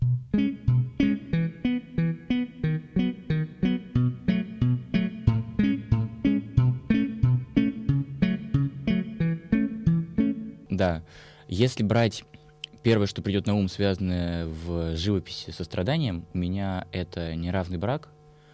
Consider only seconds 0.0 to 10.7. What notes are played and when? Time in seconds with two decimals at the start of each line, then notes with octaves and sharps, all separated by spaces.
0.02 B2
0.34 G#3 C#4
0.67 B2
1.00 G#3 C#4
1.33 E3
1.65 B3
1.98 E3
2.30 B3
2.64 D#3
2.96 F#3 B3
3.30 D#3
3.63 F#3 B3
3.95 B2
4.28 F#3 A3
4.61 B2
4.94 F#3 A3
5.27 A2
5.59 G#3 C#4
5.91 A2
6.25 G#3 C#4
6.57 B2
6.90 A3 C#4
7.23 B2
7.57 A3 C#4
7.89 C#3
8.22 F#3 A3
8.54 C#3
8.87 F#3 A3
9.20 E3
9.52 A3 C#4
9.86 E3
10.18 A3 C#4